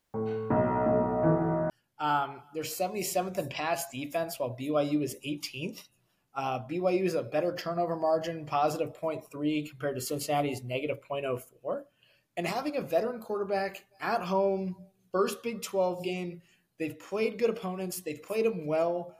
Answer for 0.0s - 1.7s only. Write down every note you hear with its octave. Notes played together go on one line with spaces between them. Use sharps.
A2
B1
B1
E3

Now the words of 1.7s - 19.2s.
Um, they're 77th in pass defense, while BYU is 18th. Uh, BYU is a better turnover margin, positive 0.3 compared to Cincinnati's negative 0.04. And having a veteran quarterback at home, first Big 12 game, they've played good opponents, they've played them well.